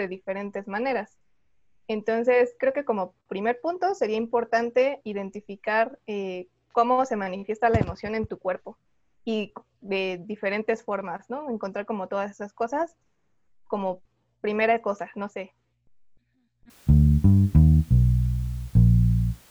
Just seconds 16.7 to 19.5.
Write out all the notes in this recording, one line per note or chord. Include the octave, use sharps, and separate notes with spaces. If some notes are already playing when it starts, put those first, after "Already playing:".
D2
G2
D#2
B1
A#1